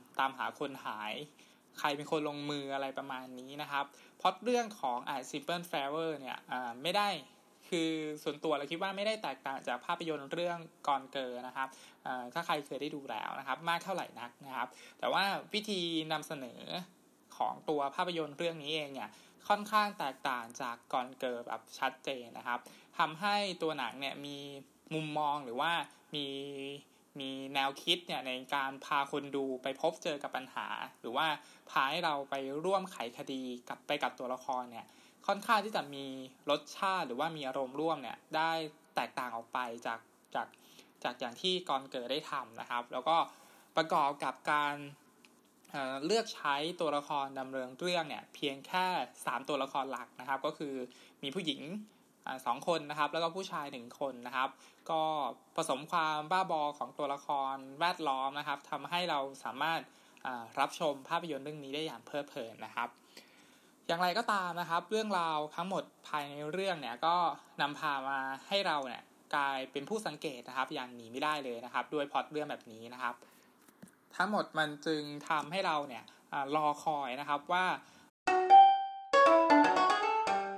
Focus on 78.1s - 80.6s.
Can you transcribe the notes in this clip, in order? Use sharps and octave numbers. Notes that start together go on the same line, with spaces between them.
F#4
G5
C#5
E4
D4
F#3
F#4
G#4
A4
G3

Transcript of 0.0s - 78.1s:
ตามหาคนหายใครเป็นคนลงมืออะไรประมาณนี้นะครับ เพราะเรื่องของ A Simple Favor เนี่ยอ่าไม่ได้ คือส่วนตัวเราคิดว่าไม่ได้แตกต่างจากภาพยนตร์เรื่องกอนเกอร์นะครับอ่าถ้าใครเคยได้ดูแล้วนะครับ มากเท่าไหร่นักนะครับแต่ว่าวิธีนำเสนอของตัวภาพยนตร์เรื่องนี้เองเนี่ยค่อนข้างแตกต่างจากกอนเกอร์แบบชัดเจนนะครับทำให้ตัวหนังเนี่ยมีมุมมองหรือว่ามีมีแนวคิดเนี่ยในการพาคนดูไปพบเจอกับปัญหาหรือว่าพาให้เราไปร่วมไขคดีกับไปกับตัวละครเนี่ยค่อนข้างที่จะมีรสชาติหรือว่ามีอารมณ์ร่วมเนี่ยได้แตกต่างออกไปจากจากจากอย่างที่กอนเกิดได้ทำนะครับ แล้วก็ประกอบกับการเเลือกใช้ตัวละครดำเนินเรื่องเนี่ยเพียงแค่ 3 ตัวละครหลักนะครับ ก็คือ มีผู้หญิงสองคนนะครับ แล้วก็ผู้ชายหนึ่งคนนะครับก็ผสมความบ้าบอของตัวละครแวดล้อมนะครับทำให้เราสามารถรับชมภาพยนตร์เรื่องนี้ได้อย่างเพลิดเพลินนะครับอย่างไรก็ตามนะครับ เรื่องราวทั้งหมดภายในเรื่องเนี่ยก็นำพามาให้เราเนี่ยกลายเป็นผู้สังเกตนะครับ อย่างหนีไม่ได้เลยนะครับ ด้วยพล็อตเรื่องแบบนี้นะครับทั้งหมดมันจึงทำให้เราเนี่ยอรอคอยนะครับว่า